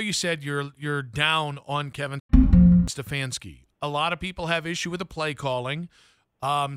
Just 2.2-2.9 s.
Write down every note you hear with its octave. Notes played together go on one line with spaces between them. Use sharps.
C4
G3
F3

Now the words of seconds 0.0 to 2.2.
you said you're you're down on Kevin